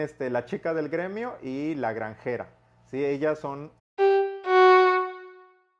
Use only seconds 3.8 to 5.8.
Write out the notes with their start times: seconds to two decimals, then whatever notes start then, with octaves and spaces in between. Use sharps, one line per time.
3.99 G4
4.47 F#4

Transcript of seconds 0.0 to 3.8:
este, la chica del gremio y la granjera. ¿sí? Ellas son